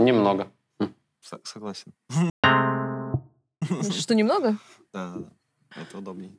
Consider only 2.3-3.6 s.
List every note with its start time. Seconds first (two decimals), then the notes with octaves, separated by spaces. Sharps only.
2.44 C3 G#3 A3 C4 A#5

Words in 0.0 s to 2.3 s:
Э... Немного. Согласен.